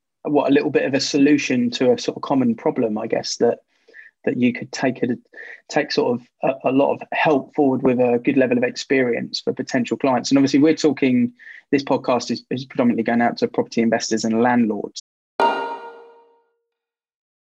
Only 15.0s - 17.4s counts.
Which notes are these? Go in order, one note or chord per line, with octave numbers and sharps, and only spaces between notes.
A#4 A#5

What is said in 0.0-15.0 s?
what a little bit of a solution to a sort of common problem, I guess, that that you could take a take sort of a, a, lot of help forward with a good level of experience for potential clients. And obviously, we're talking. This podcast is, is predominantly going out to property investors and landlords.